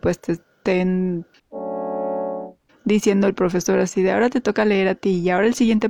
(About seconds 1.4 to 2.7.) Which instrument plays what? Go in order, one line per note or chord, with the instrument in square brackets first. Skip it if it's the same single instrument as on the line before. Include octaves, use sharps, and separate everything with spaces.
[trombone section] F#3 A3 C#4 D4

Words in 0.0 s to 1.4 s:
pues te estén